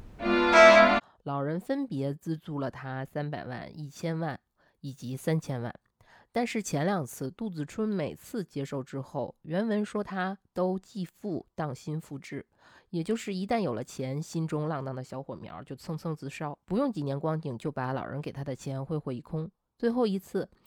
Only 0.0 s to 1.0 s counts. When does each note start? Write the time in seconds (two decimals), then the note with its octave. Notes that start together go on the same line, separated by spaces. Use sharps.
0.22 G#3 B3 D4 F4
0.53 E4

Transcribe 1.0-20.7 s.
老人分别资助了他三百万、一千万以及三千万。但是前两次杜子春每次接受之后，原文说他都既富当心复制，也就是一旦有了钱，心中浪荡的小火苗就蹭蹭自烧，不用几年光景就把老人给他的钱挥霍一空。最后一次，